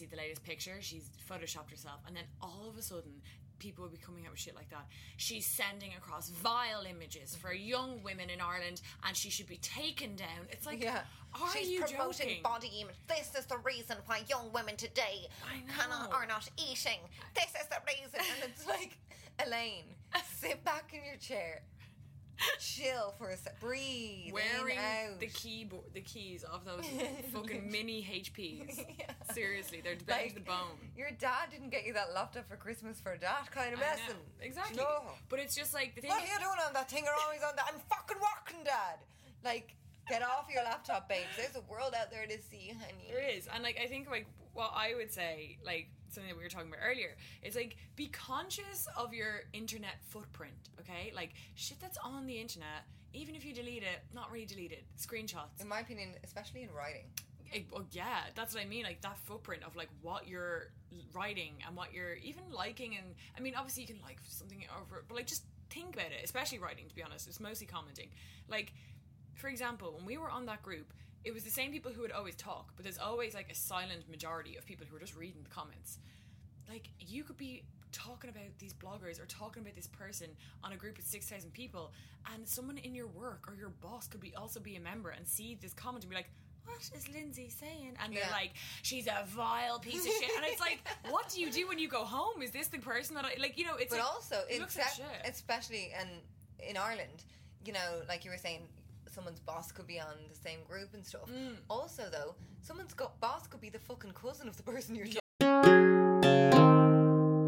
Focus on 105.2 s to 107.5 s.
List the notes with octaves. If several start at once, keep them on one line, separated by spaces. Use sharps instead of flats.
C#4
F#3 G#4
C#3 A5
D#3 C4